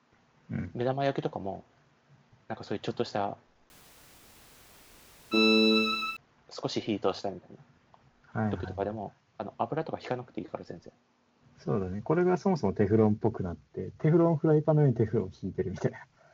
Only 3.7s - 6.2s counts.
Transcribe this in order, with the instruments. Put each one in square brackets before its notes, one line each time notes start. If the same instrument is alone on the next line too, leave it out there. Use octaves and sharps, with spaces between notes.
[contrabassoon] A2 [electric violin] E6